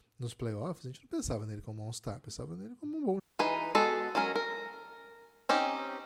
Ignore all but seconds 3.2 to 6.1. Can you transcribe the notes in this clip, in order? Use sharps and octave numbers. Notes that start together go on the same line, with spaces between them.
E3 D#4 G#4 B4
G#3 B3 F#4 A4
F#3 G#3 C#4 A#4
A#4
C4 C#4 D#4 G4